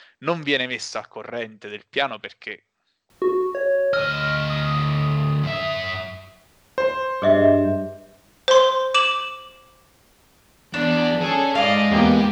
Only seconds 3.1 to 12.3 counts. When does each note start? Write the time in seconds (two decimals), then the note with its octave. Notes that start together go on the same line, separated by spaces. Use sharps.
3.22 F#4
3.55 C#5
3.93 D2 D#5 F6
4.50 D#6
5.43 F#2 E5
6.78 C5
7.22 G2 G#4 D#5 E5
8.48 C5 C6
8.94 D6 E7 F#7
10.74 E2 D4 D5
11.21 C#4 G#4 A4
11.55 G#2 D5 D#5 F5 D6
11.91 E2 A#3 B3 G4